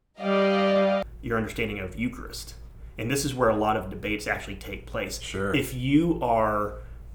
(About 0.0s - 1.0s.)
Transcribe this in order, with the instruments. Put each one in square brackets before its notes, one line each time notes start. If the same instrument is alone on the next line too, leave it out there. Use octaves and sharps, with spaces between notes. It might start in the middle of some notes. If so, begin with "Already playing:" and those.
[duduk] G3 [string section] D5 D#5 F5